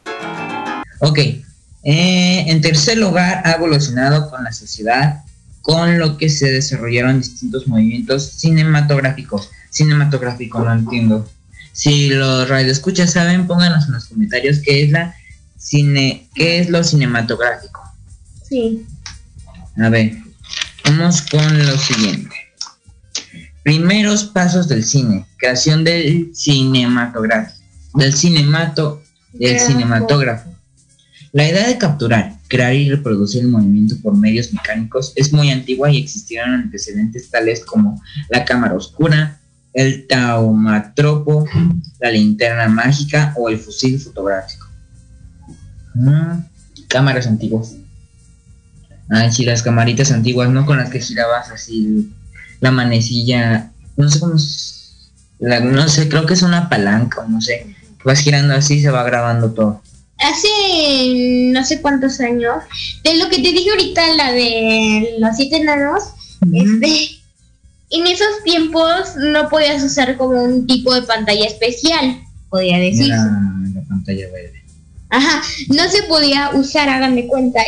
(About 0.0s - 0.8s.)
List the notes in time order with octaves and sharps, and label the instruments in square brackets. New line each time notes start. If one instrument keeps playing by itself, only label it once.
[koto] F4 F#4 A4 C#5 F5
E3 G#3 A#4
A2 D3 A#3 G4 A5
B2 C#4 C5
B3 C4 D#4 F4 G#4